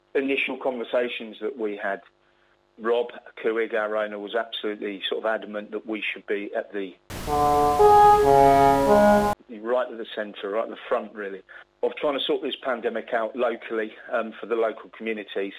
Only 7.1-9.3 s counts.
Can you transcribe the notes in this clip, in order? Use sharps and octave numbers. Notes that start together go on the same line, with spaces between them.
D3
G#4
C#3
G#3